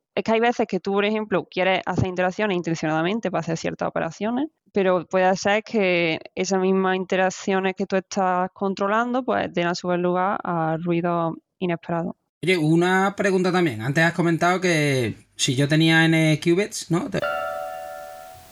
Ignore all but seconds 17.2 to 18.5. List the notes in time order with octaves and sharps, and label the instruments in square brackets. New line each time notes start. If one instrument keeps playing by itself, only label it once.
[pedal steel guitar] D5 F6 [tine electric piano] E5 F#5 E6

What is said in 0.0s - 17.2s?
es que hay veces que tú, por ejemplo, quieres hacer interacciones intencionadamente para hacer ciertas operaciones, pero puede ser que esas mismas interacciones que tú estás controlando, pues den a su vez lugar a ruido inesperado. Oye, una pregunta también. Antes has comentado que si yo tenía n qubits, ¿no?